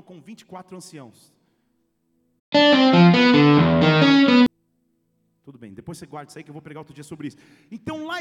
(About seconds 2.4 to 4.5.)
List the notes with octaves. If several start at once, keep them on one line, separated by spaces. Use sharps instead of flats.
D4
C4
F3
B3
D3
E2
D#3
C#4
B3